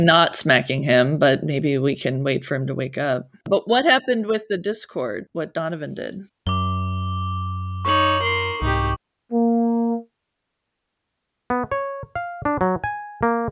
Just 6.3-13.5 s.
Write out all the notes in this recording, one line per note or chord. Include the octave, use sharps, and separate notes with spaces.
F#2 D6 G7
D#4 C#5 C#6 F#7
A#4 C6
C2 G#2 D#4 G4
A#3
B3
C#5
F5
D4
F#3
G#5
A#3